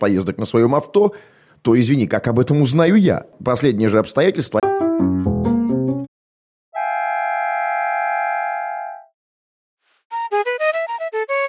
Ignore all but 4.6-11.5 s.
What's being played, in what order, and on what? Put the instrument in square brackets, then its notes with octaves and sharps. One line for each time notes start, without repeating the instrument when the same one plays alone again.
[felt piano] G4
E4
F#2
E1
A#3
C3
C#4
[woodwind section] E5 F5 G5 G#5
[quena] A#5
G#4
B4
D#5
E5
A#5
E5
A4
C#5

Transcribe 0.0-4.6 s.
поездок на своем авто, то, извини, как об этом узнаю я? Последнее же обстоятельство,